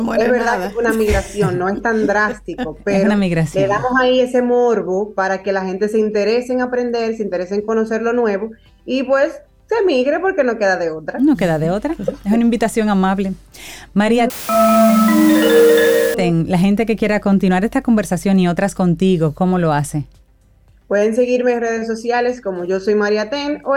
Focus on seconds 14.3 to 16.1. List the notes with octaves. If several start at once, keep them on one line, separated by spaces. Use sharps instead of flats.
A3
A3
G3
D#4
D5
C5
A#4
C5
D5
C5
D5